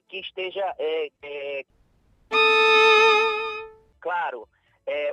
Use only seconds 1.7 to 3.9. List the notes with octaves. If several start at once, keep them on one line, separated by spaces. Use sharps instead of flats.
A4 D#6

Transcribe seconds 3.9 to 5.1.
claro, é,